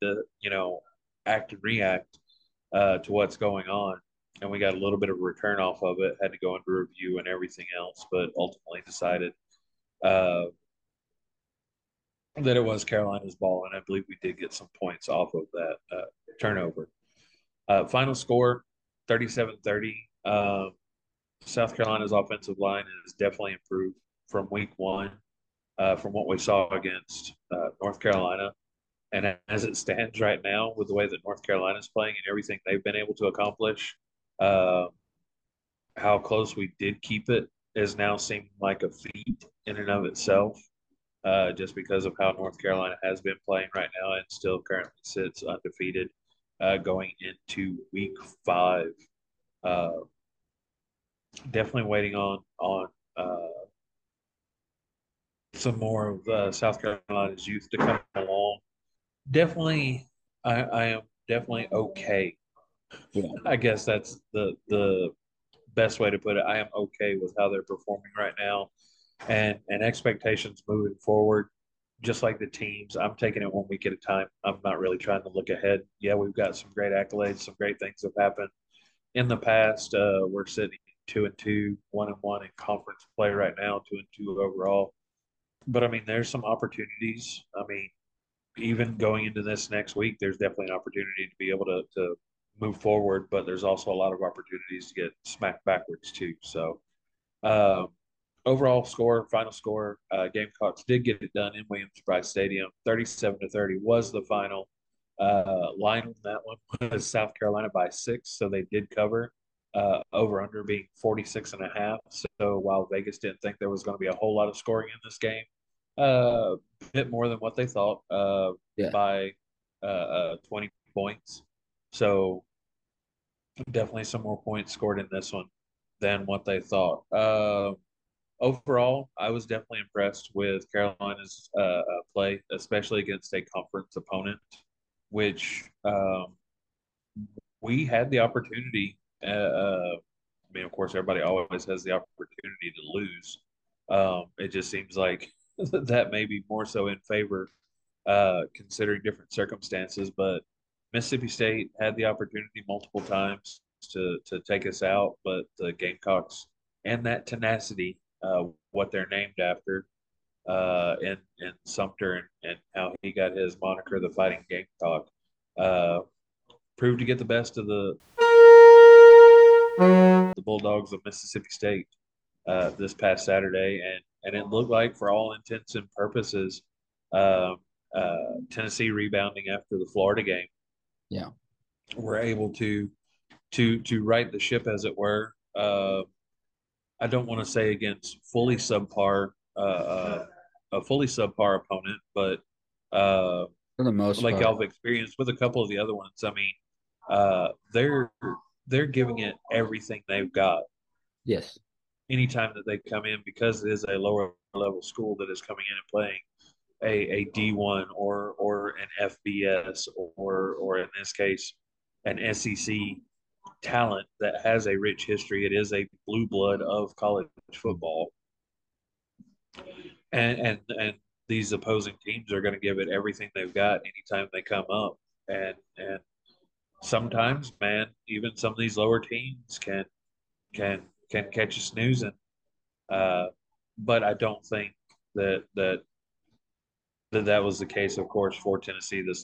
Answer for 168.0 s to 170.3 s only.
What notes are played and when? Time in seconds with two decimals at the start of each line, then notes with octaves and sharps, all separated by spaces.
168.20 A#4
169.79 F#3